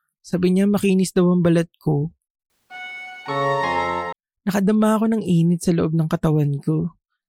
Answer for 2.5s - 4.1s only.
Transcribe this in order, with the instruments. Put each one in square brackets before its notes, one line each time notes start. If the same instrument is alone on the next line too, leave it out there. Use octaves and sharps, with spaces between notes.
[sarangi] F#5
[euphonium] C#3 [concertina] A4 [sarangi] A#5 [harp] C#6
[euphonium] F2 [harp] G#5 C6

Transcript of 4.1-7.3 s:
Nakadama ako ng init sa loob ng katawan ko.